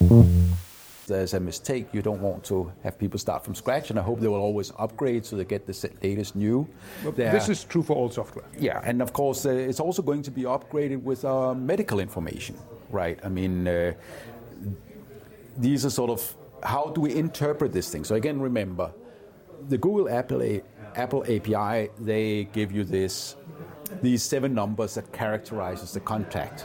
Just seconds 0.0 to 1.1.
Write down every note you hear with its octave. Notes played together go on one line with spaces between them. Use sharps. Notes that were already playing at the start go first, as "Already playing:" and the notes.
F2
A#2
F2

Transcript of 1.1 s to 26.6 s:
there's a mistake. You don't want to have people start from scratch, and I hope they will always upgrade so they get the latest new. There- This is true for all software. yeah, and of course, uh, it's also going to be upgraded with uh, medical information, right? I mean, uh, these are sort of how do we interpret this thing? So again, remember, the Google Apple A- Apple API they give you this these seven numbers that characterizes the contact.